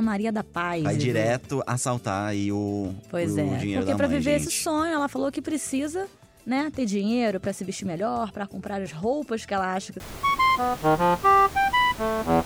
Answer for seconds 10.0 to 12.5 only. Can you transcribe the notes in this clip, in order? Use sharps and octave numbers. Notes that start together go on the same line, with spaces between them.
C#6
C6
B3
D#3
F3
G4
G5
B5
A3
E2